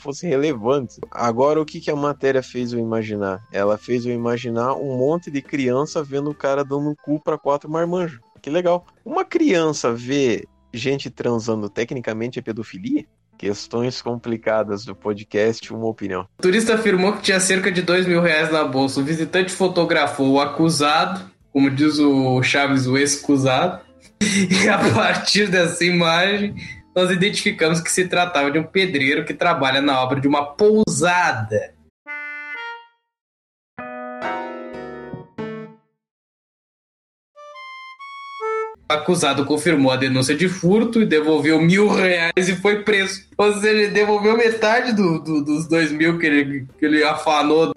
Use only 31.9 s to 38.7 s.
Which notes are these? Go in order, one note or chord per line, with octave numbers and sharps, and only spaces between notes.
D4
A#4
B3 D#5
E4 F4 G4 G#4 C5 E5 F#5 A#5
D2 F#4 A#4
D#3 A3
D5
C6
C#6
A4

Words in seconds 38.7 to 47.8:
O acusado confirmou a denúncia de furto e devolveu mil reais e foi preso. Ou seja, ele devolveu metade do, do- dos dois mil que ele, que ele afanou.